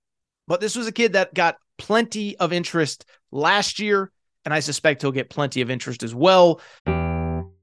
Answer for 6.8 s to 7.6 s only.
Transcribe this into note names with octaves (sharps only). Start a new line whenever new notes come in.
E2 G4